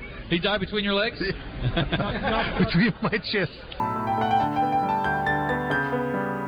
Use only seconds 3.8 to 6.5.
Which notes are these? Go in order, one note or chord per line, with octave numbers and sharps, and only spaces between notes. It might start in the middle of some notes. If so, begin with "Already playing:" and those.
Already playing: B1 A2 F#3 A3 A5 B5 E6
A2
G5
A3 F#5
G5
D3 A5
G5
B3
G5
G3
A5
D2 G6
D3 A6
B3 A6
C#3 G6
B3
G3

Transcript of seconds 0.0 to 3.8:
he died between your legs. Between my chest.